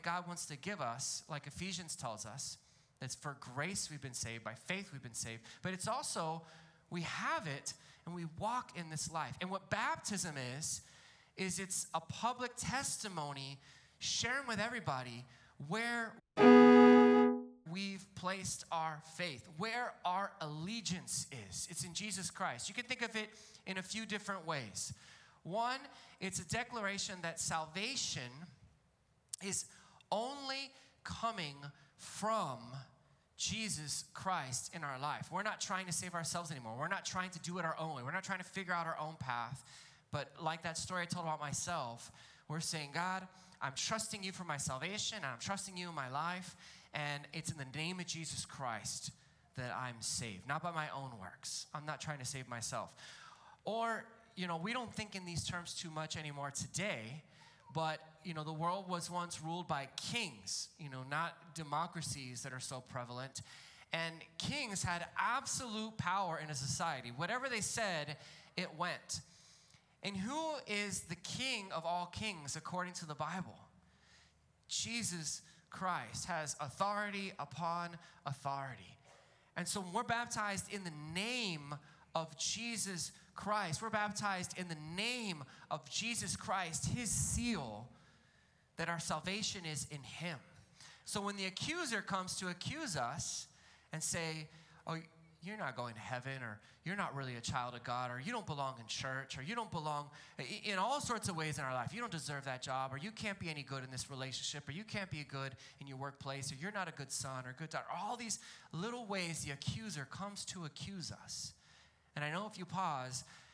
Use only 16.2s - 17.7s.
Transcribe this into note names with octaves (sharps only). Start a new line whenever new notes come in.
B3 G#4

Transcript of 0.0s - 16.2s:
God wants to give us, like Ephesians tells us. It's for grace we've been saved, by faith we've been saved. But it's also, we have it and we walk in this life. And what baptism is, is it's a public testimony sharing with everybody where